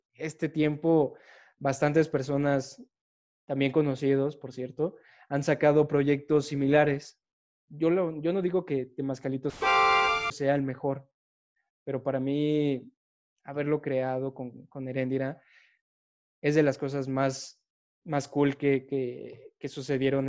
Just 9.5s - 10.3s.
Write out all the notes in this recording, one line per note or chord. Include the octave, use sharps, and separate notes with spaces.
G4 A4 C5 F5 D6